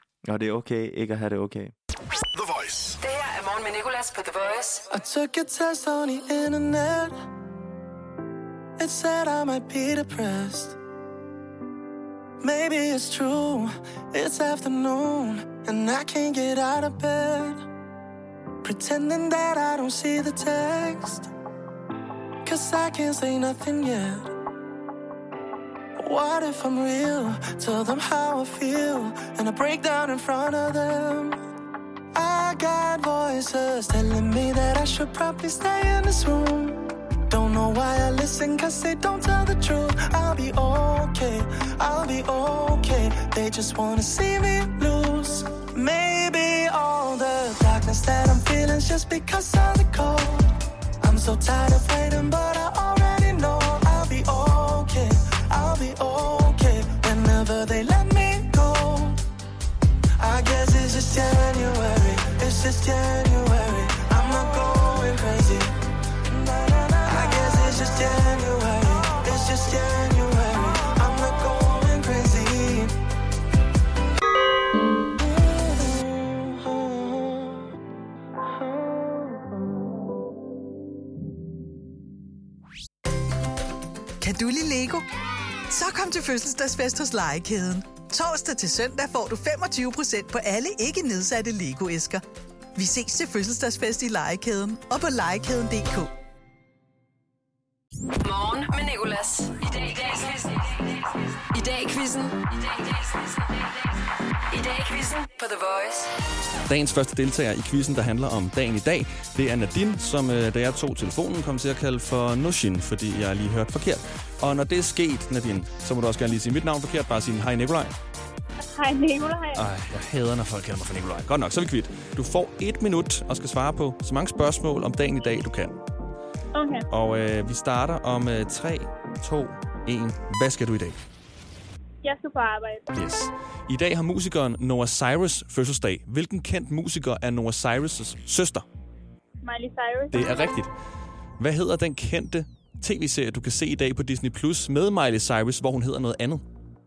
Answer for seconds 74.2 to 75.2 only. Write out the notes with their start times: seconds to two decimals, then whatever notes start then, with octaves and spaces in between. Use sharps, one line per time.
74.22 G4 A#4 C#6 D#6 G#6 B6
74.35 C5 C6
74.73 G#3 A3 D4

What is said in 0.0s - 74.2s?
og det er okay ikke at have det okay. The Voice. Det her er Morgen med Nicolas på The Voice. I took a test on the internet. It said I might be depressed. Maybe it's true. It's afternoon and I can't get out of bed. Pretending that I don't see the text. Cause I can't say nothing yet. What if I'm real? Tell them how I feel and I break down in front of them. I got voices telling me that I should probably stay in this room. Don't know why I listen, cause they don't tell the truth. I'll be okay, I'll be okay. They just wanna see me lose. Maybe all the darkness that I'm feeling's just because of the cold. I'm so tired of waiting, but I already know I'll be okay, I'll be okay. Whenever they let me go. I guess it's just January, it's just January.